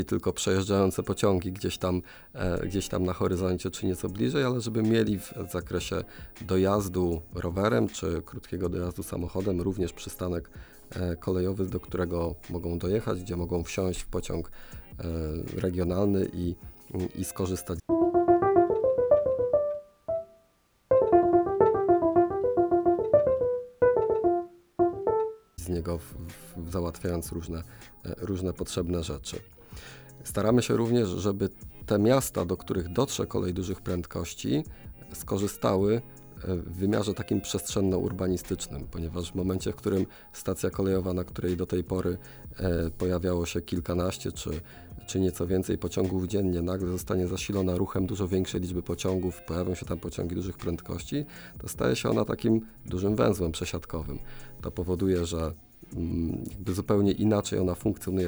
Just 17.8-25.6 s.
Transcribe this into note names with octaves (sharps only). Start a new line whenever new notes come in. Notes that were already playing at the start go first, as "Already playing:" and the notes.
E4
F4
F4
F4
G4
F4
A4
C5
B4
D5
C5
B4
D5
E5
C5
A4
F4
F4
F4
G4
A4
G4
F4
E4
F4
G4
B4
F4
F4
F4
A4
D5
C5
B4
B4
A4
A4
F4
F4
G4
A4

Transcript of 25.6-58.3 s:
z niego, w, w, załatwiając różne, e, różne potrzebne rzeczy. Staramy się również, żeby te miasta, do których dotrze kolej dużych prędkości, skorzystały w wymiarze takim przestrzenno-urbanistycznym, ponieważ w momencie, w którym stacja kolejowa, na której do tej pory e, pojawiało się kilkanaście czy, czy nieco więcej pociągów dziennie, nagle zostanie zasilona ruchem dużo większej liczby pociągów, pojawią się tam pociągi dużych prędkości, to staje się ona takim dużym węzłem przesiadkowym. To powoduje, że jakby zupełnie inaczej ona funkcjonuje